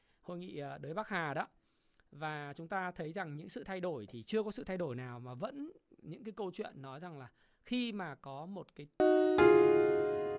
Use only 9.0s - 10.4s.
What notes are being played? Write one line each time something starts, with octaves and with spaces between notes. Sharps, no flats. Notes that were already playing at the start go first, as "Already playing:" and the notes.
Already playing: D#4 F#4
F4 G#4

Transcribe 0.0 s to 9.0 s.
hội nghị đới Bắc Hà đó. Và chúng ta thấy rằng những sự thay đổi thì chưa có sự thay đổi nào mà vẫn những cái câu chuyện nói rằng là khi mà có một cái